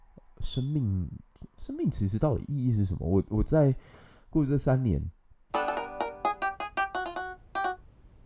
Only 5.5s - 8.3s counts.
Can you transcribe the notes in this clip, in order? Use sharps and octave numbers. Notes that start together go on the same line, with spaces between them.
G3 B3 D4 A4
A4
A#4
A#4
G#4
G4
G#4
G4
F#4
F4
F#4
G4
F#4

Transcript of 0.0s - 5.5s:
生命，生命其实到底意义是什么？我我在过去这三年，